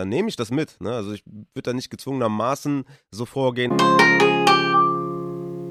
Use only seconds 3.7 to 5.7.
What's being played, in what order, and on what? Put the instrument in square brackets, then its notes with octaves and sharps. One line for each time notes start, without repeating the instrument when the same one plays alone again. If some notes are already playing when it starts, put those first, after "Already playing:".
Already playing: [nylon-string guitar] C#3 F3 G#3 C4
[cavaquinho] C5
A#4
G#4
G4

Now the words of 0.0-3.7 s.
dann nehme ich das mit. Ne? Also ich würde da nicht gezwungenermaßen so vorgehen.